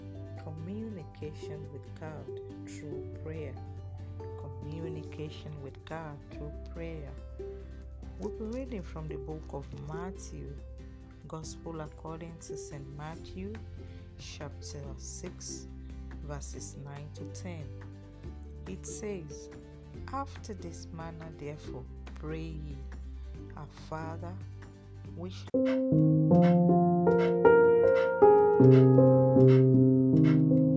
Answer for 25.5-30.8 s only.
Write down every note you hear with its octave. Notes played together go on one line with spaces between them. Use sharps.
C4
D#3
F3
F4
A#4
A#4
C5
G#4
C3
C4
C3
C3
D#3
C4